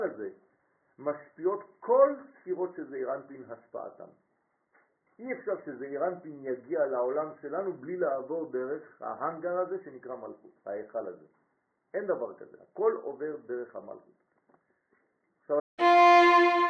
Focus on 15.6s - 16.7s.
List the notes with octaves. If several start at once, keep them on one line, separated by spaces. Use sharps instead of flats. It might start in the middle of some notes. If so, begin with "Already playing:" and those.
F4